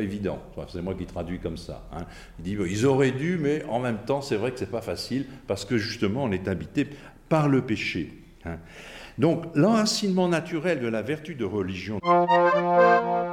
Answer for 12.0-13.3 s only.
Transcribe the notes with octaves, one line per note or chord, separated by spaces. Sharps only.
F3 C6
F3 A#5
C5
F3 D5
A#3 C5
F3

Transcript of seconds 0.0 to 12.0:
évident. c'est moi qui traduis comme ça. Hein. Il dit, ils auraient dû, mais en même temps, c'est vrai que ce n'est pas facile, parce que justement, on est habité par le péché. Hein. Donc, l'enracinement naturel de la vertu de religion